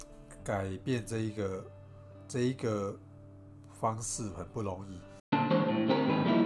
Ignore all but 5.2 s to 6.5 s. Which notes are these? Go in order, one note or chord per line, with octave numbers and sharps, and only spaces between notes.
A#2 D3 D4 A5
E3 G#3 D4 G4 C5 C#5
A2
D3 C4 G4 A#4
D#2 G#2 D#3 B4
F3 G3 G#3 A#3 D#4 E4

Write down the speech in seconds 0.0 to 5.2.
改变这一个这一个方式很不容易，